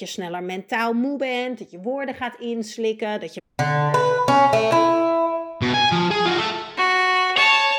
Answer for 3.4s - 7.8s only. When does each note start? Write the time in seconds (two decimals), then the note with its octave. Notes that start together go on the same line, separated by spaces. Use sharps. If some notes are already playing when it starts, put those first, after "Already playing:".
3.59 D3
3.94 B4
4.28 C#4
4.53 A3
4.72 E4
5.62 B2
5.74 G#5
5.92 F3
6.11 G#4
6.26 F4 F#4
6.39 A4 E5
6.77 F#4
7.37 C#5 A5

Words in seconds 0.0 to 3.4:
je sneller mentaal moe bent, dat je woorden gaat inslikken, dat je